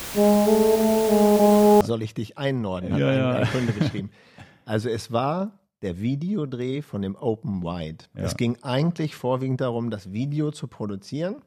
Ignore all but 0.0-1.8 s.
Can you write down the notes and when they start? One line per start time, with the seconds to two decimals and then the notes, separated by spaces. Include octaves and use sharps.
0.17 G#3
0.47 A3
0.77 A3
1.09 G#3
1.39 G#3